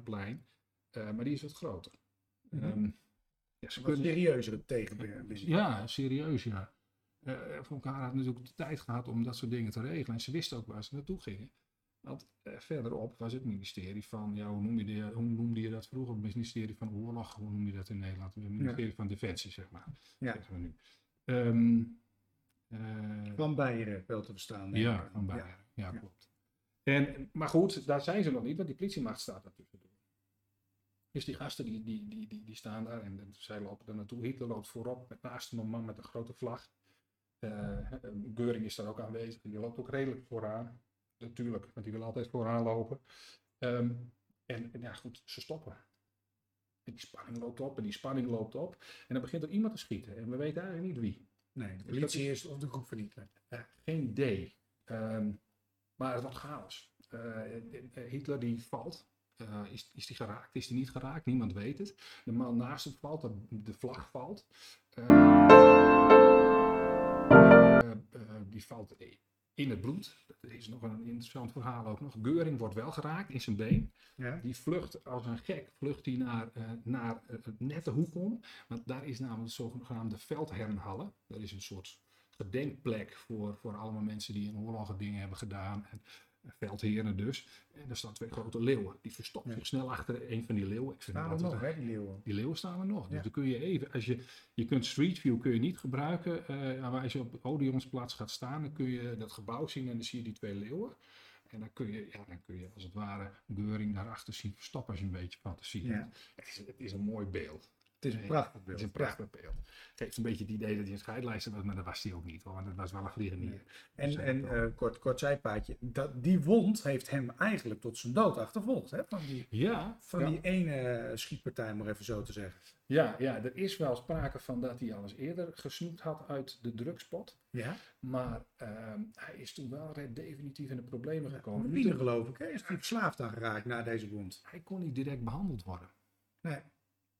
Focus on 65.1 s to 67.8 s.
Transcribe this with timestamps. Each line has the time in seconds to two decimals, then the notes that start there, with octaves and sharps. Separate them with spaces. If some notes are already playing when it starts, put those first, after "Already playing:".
Already playing: F2 D3 A3 D4 F4
65.49 A4 C5
66.10 A4 C5
67.31 C2 C3 F3 A3 A#4 D5
67.51 A#4 D5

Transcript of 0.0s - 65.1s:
plein. Eh, maar die is wat groter. Ehm, ja, ze kunnen, serieuzere tegenbeweging. ja, serieus, ja. Eh Van elkaar had natuurlijk de tijd gehad om dat soort dingen te regelen. En ze wisten ook waar ze naartoe gingen. Want eh, verderop was het ministerie van, ja, hoe, noem je hoe noemde je dat vroeger? Het ministerie van Oorlog, hoe noem je dat in Nederland? Het ministerie van Defensie, zeg maar. Ja. Zeggen we nu. Ehm, eh, Van Beieren wel te verstaan. ja, van Beieren. Ja, Ja. klopt. En, maar goed, daar zijn ze nog niet, want die politiemacht staat daartussen. Dus die gasten die, die, die, die, die staan daar en, en zij lopen er naartoe. Hitler loopt voorop met naast hem een man met een grote vlag. Eh Geuring is daar ook aanwezig en die loopt ook redelijk vooraan. Natuurlijk, want die wil altijd vooraan lopen. Ehm, en, en ja, goed, ze stoppen. En die spanning loopt op en die spanning loopt op. En dan begint er iemand te schieten. En we weten eigenlijk niet wie. Nee, de dat politie is of de groep van Hitler. Eh, geen idee. Ehm, maar het wordt chaos. Eh, eh, Hitler die valt. Eh, is, is die geraakt? Is die niet geraakt? Niemand weet het. De man naast hem valt, de, de vlag valt.